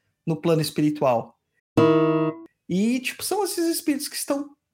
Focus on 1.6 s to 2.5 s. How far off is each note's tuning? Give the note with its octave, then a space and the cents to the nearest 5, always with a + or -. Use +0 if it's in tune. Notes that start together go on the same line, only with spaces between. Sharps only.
D#3 +15 E4 +0